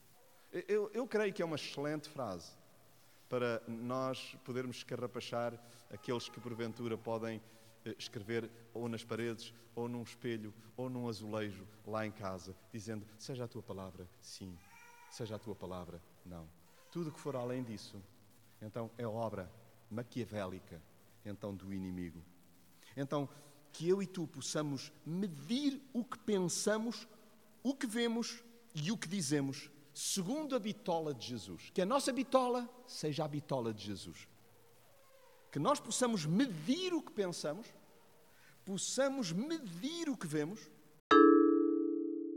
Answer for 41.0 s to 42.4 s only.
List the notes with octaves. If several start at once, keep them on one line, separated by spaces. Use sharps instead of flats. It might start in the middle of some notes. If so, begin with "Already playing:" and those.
D4 E4 G#4 A4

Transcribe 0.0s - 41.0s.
Eu, eu creio que é uma excelente frase para nós podermos escarrapachar aqueles que porventura podem escrever ou nas paredes, ou num espelho, ou num azulejo lá em casa, dizendo: Seja a tua palavra sim, seja a tua palavra não. Tudo que for além disso, então é obra maquiavélica então do inimigo. Então, que eu e tu possamos medir o que pensamos, o que vemos e o que dizemos, segundo a bitola de Jesus. Que a nossa bitola seja a bitola de Jesus. Que nós possamos medir o que pensamos, possamos medir o que vemos